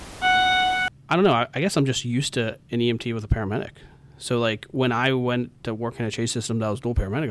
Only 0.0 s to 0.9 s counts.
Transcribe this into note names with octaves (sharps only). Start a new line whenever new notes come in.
F#5